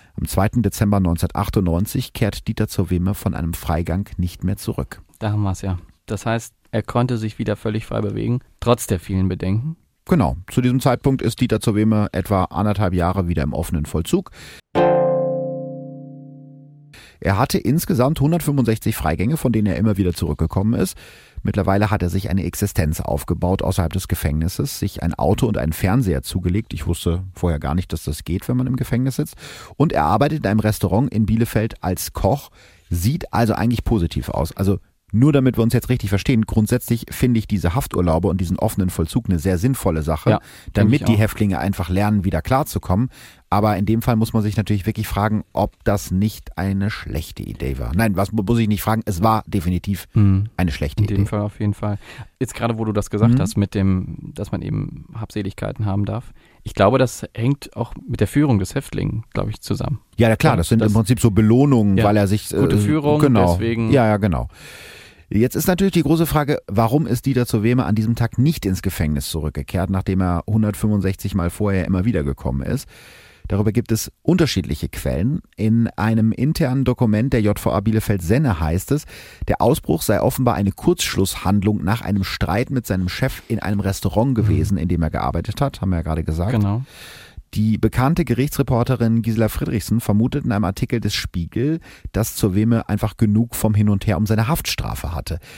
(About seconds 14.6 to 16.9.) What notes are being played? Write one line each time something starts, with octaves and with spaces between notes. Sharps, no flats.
D3 F3 C4